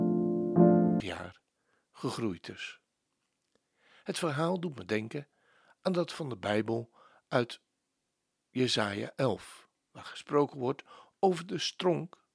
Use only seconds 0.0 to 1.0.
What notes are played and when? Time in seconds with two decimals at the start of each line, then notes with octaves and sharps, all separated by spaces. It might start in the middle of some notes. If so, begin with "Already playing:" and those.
Already playing: F3 A3 D4 F4
0.56 F3 A3 D4 F4